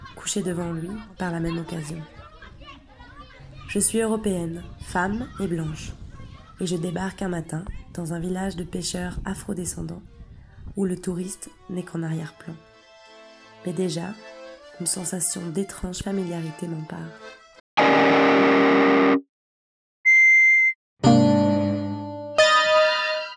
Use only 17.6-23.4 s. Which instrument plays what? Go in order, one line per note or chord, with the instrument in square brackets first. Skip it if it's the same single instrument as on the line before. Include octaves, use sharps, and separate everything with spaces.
[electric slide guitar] C#4 G4 A#4 D5 D#5 G#5
[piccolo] C7
[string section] G#2 [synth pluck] C3 A#3 [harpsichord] D4
[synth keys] D#5 A6 [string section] B5 F6 G6